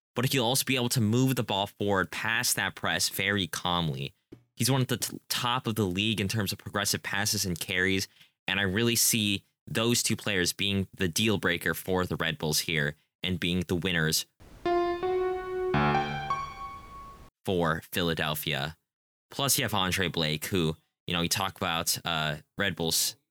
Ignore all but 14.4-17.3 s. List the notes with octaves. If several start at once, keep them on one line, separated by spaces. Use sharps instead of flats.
F4
F#4
D2
G5
C#6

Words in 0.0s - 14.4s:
but he'll also be able to move the ball forward past that press very calmly. He's one of the t- top of the league in terms of progressive passes and carries, and I really see those two players being the deal breaker for the Red Bulls here and being the winners